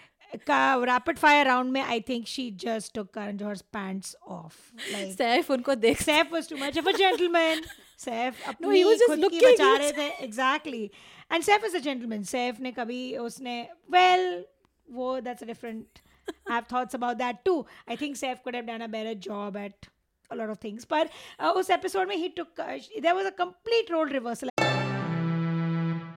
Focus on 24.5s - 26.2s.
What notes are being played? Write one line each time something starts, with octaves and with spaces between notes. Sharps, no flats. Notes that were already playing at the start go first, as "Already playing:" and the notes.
C3 G3 A4 A5
E3